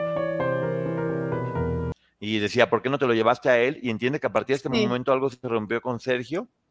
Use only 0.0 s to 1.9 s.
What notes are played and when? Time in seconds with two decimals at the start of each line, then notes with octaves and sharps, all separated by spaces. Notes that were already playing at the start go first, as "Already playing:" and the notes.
Already playing: E3 D5
0.16 E3 C#5
0.39 C3 C5
0.62 E3 A#4
0.86 E3
0.97 A#4
1.09 C3
1.32 B2 B4
1.55 E2 A#4